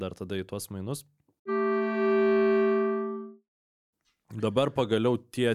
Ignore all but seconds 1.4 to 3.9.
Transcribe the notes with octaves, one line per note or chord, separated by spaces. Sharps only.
A3 G4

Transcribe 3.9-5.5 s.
Dabar pagaliau tie